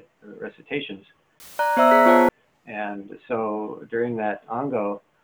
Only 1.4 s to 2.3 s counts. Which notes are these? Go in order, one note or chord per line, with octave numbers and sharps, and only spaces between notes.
D5 A#5 F#6
B3 C5 D5 E5 A#5 E6
G#4 A#5 F#6 B6
B3 F4 C5 C#5 F#5 A5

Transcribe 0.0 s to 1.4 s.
recitations.